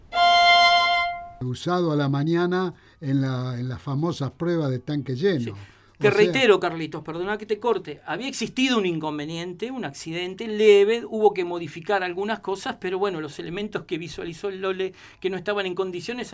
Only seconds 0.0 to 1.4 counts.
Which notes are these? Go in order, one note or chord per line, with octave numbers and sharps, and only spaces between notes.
F5 C6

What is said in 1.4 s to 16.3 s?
usado a la mañana en, la, en las famosas pruebas de tanque lleno. Que reitero, Carlitos, perdona que te corte, había existido un inconveniente, un accidente leve, hubo que modificar algunas cosas, pero bueno, los elementos que visualizó el Lole que no estaban en condiciones